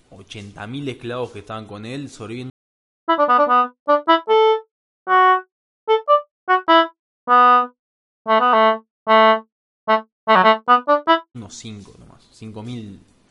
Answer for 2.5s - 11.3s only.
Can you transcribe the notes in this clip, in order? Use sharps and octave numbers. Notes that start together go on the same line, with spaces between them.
E4
D4
B3
D4
B3
D4
E4
A4
F#4
A4
D5
F#4
E4
B3
A3
B3
A3
A3
A3
A3
F#3
A3
B3
D4
E4